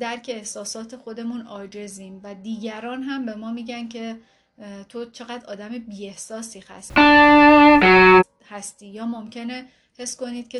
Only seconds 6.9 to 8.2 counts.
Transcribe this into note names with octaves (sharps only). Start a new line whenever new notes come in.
D4
F#3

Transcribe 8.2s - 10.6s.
هستی. یا ممکنه حس کنید که